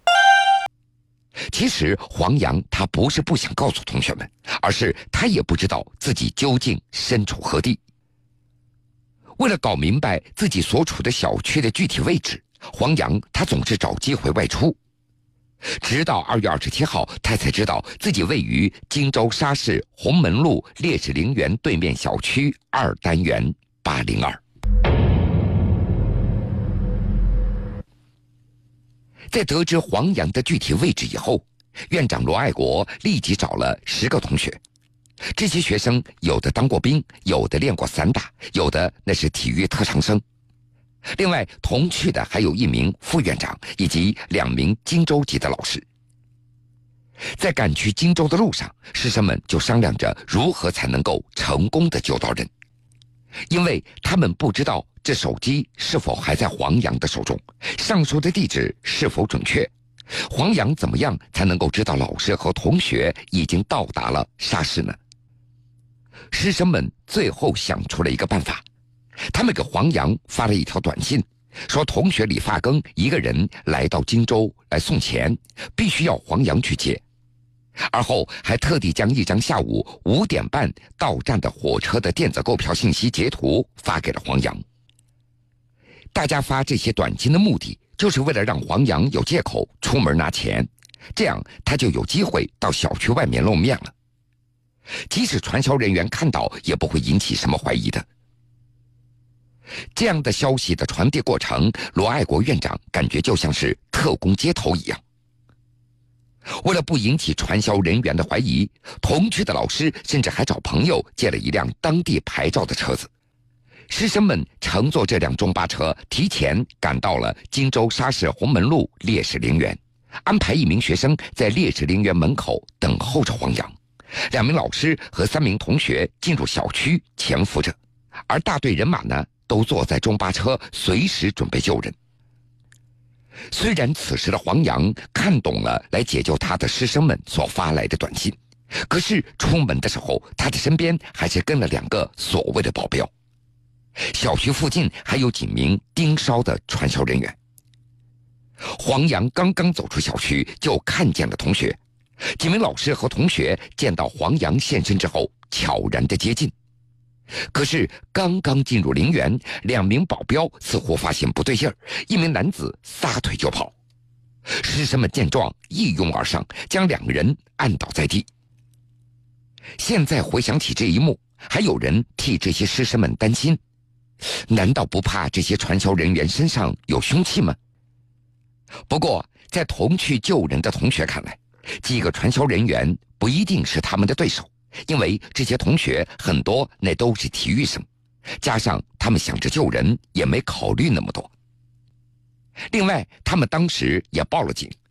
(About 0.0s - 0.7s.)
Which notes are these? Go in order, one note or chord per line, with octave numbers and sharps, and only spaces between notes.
F5
G5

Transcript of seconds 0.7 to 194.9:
其实黄洋他不是不想告诉同学们，而是他也不知道自己究竟身处何地。为了搞明白自己所处的小区的具体位置，黄洋他总是找机会外出。直到二月二十七号，他才知道自己位于荆州沙市红门路烈士陵园对面小区二单元八零二。在得知黄洋的具体位置以后，院长罗爱国立即找了十个同学。这些学生有的当过兵，有的练过散打，有的那是体育特长生。另外同去的还有一名副院长以及两名荆州籍的老师。在赶去荆州的路上，师生们就商量着如何才能够成功的救到人，因为他们不知道这手机是否还在黄洋的手中，上述的地址是否准确。黄洋怎么样才能够知道老师和同学已经到达了沙市呢？师生们最后想出了一个办法，他们给黄洋发了一条短信，说同学李发庚一个人来到荆州来送钱，必须要黄洋去接，而后还特地将一张下午五点半到站的火车的电子购票信息截图发给了黄洋。大家发这些短信的目的，就是为了让黄洋有借口出门拿钱，这样他就有机会到小区外面露面了。即使传销人员看到，也不会引起什么怀疑的。这样的消息的传递过程，罗爱国院长感觉就像是特工接头一样。为了不引起传销人员的怀疑，同区的老师甚至还找朋友借了一辆当地牌照的车子。师生们乘坐这辆中巴车，提前赶到了荆州沙市红门路烈士陵园，安排一名学生在烈士陵园门口等候着黄洋。两名老师和三名同学进入小区潜伏着，而大队人马呢，都坐在中巴车，随时准备救人。虽然此时的黄洋看懂了来解救他的师生们所发来的短信，可是出门的时候，他的身边还是跟了两个所谓的保镖。小区附近还有几名盯梢的传销人员。黄洋刚刚走出小区，就看见了同学。几名老师和同学见到黄洋现身之后，悄然的接近。可是刚刚进入陵园，两名保镖似乎发现不对劲儿，一名男子撒腿就跑。师生们见状一拥而上，将两个人按倒在地。现在回想起这一幕，还有人替这些师生们担心：难道不怕这些传销人员身上有凶器吗？不过，在同去救人的同学看来，几个传销人员不一定是他们的对手，因为这些同学很多那都是体育生，加上他们想着救人，也没考虑那么多。另外，他们当时也报了警，